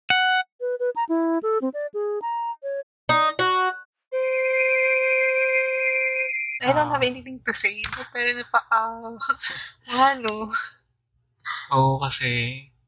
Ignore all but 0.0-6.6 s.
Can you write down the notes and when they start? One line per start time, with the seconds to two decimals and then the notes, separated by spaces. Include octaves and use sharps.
0.10 F#5
0.61 B4
0.80 B4
0.96 A#5
1.09 E4
1.43 A4
1.62 C4
1.74 D5
1.94 G#4
2.22 A#5
2.63 C#5
3.09 D#4
3.39 F#4
4.12 C5 C7 D7 D#7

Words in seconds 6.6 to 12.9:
I don't Ah. have anything to say. Pero napaka, ano. oo kasi,